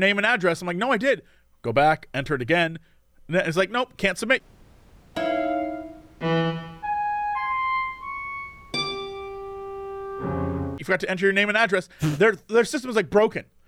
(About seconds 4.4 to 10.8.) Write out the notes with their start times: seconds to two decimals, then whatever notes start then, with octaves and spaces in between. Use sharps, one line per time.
5.16 D#4 E4 C#5 F5
6.21 E3
6.84 G#5
7.36 C6
8.03 C#6
8.74 G4 D6
10.19 F2 C#3 F#3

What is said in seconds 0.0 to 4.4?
name and address." I'm like, "No, I did." Go back, enter it again. And it's like, "Nope, can't submit.